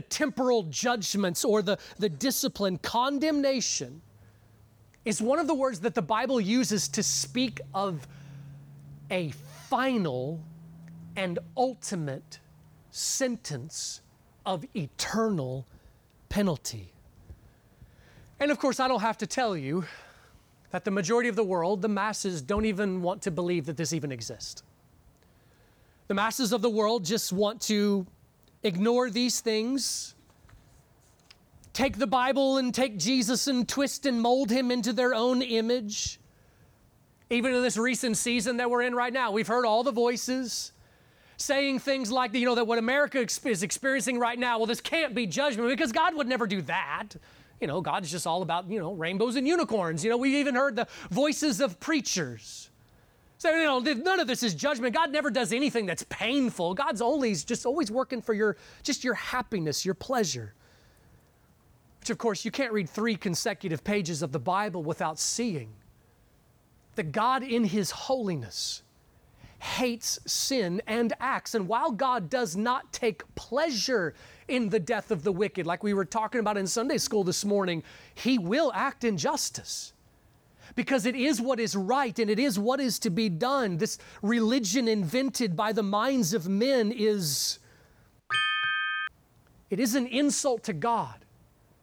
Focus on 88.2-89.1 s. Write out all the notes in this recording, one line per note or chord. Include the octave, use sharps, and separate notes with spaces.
D#6 G6 A6 C#7 D#7 G7
G6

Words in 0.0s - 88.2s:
temporal judgments or the, the discipline. Condemnation is one of the words that the Bible uses to speak of a final and ultimate sentence of eternal penalty. And of course, I don't have to tell you that the majority of the world, the masses, don't even want to believe that this even exists. The masses of the world just want to ignore these things take the Bible and take Jesus and twist and mold him into their own image. Even in this recent season that we're in right now, we've heard all the voices saying things like, you know, that what America is experiencing right now, well, this can't be judgment because God would never do that. You know, God's just all about, you know, rainbows and unicorns. You know, we even heard the voices of preachers saying, you know, none of this is judgment. God never does anything that's painful. God's always just always working for your just your happiness, your pleasure. Which, of course, you can't read three consecutive pages of the Bible without seeing that God, in His holiness, hates sin and acts. And while God does not take pleasure in the death of the wicked, like we were talking about in Sunday school this morning, He will act in justice. because it is what is right and it is what is to be done. This religion invented by the minds of men is